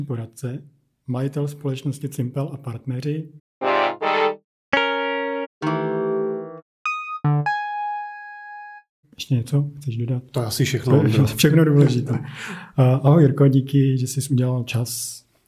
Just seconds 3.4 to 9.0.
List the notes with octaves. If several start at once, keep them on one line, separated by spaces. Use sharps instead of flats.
G#2 C3 C4 F4 G4 D5
D#3 G3 G#3 A4
C#4 A#4
D#3 E3 A3 G4
D#6
D3
G#5